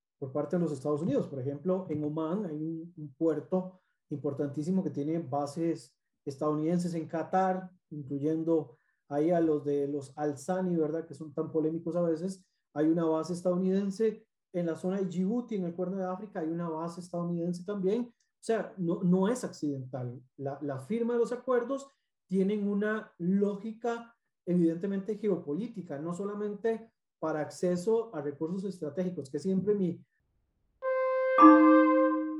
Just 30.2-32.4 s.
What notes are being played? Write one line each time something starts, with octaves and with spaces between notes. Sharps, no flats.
C5
D#4 B5 D6